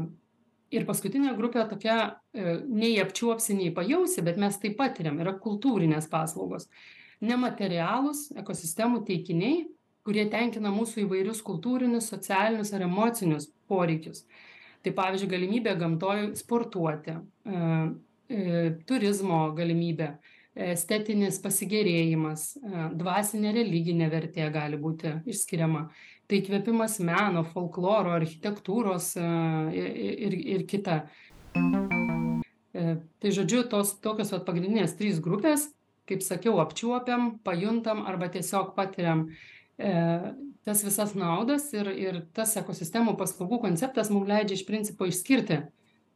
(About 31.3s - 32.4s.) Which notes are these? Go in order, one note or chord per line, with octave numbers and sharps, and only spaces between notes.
F3 C4
G3
F3 A#3
E3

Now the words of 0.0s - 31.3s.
Ir paskutinė grupė tokia e, nei apčiuopsi nei pajausi bet mes tai patiriam. Yra kultūrinės paslaugos nematerialūs ekosistemų teikiniai kurie tenkina mūsų įvairius kultūrinius socialinius ar emocinius poreikius. Tai pavyzdžiui galimybė gamtoj sportuoti a e turizmo galimybė estetinis pasigėrėjimas dvasinė religinė vertė gali būti išskiriama. Tai įkvėpimas meno folkloro architektūros ir ir kita.